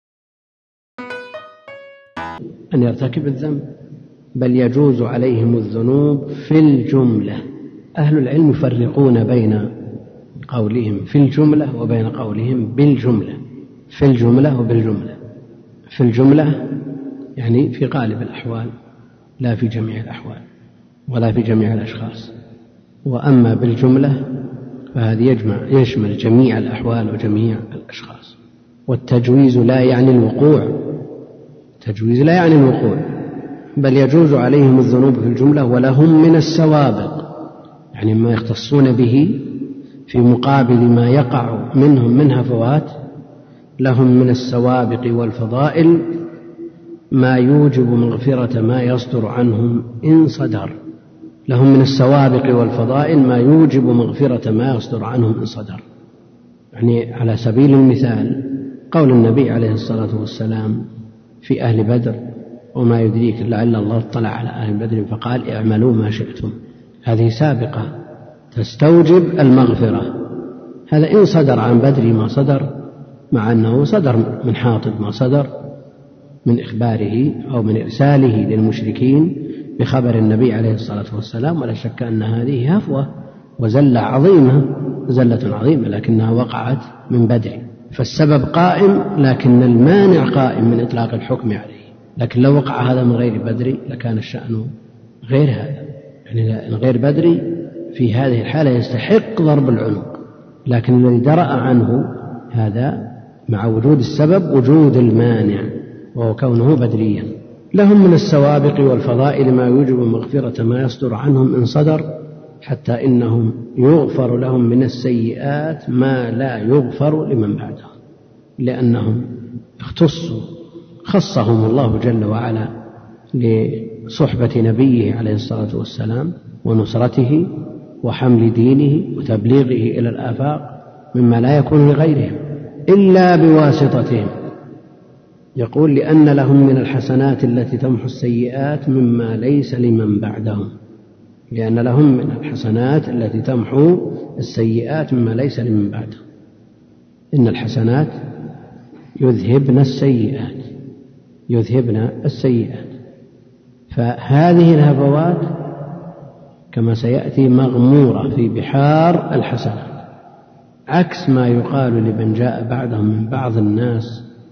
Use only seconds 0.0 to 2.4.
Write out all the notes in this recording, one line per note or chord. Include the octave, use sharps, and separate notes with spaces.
B3
B4
D#5
C#5
E2